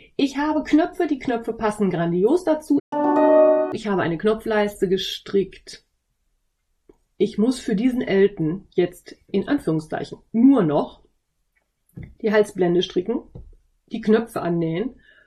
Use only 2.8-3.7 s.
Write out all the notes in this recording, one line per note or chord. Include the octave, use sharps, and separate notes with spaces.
D4
F#4
D#5